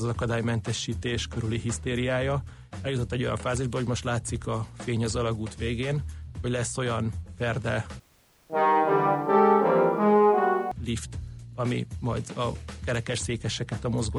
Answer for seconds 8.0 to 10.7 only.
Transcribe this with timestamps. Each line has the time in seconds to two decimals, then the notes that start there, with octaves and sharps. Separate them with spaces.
8.52 G2 D#3
8.85 D3 E3 G3
9.27 G#3 C#4 G4 A4
9.62 F2 E3 G3 A#3 C4
9.97 G#3
10.33 G3 A#3 F#4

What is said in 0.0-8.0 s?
az akadálymentesítés körüli hisztériája eljutott egy olyan fázisba, hogy most látszik a fény az alagút végén, hogy lesz olyan ferde